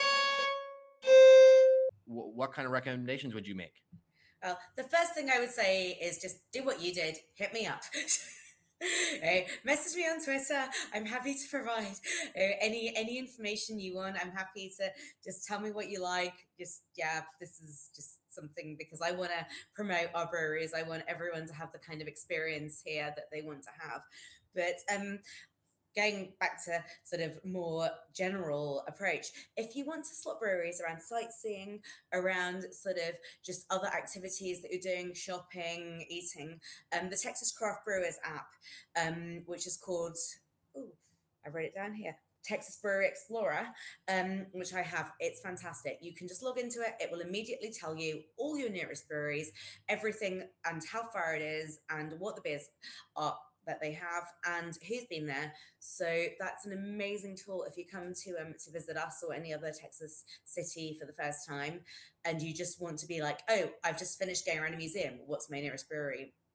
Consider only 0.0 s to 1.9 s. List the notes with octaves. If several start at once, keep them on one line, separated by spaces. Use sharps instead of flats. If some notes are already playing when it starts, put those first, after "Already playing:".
Already playing: C#5
C5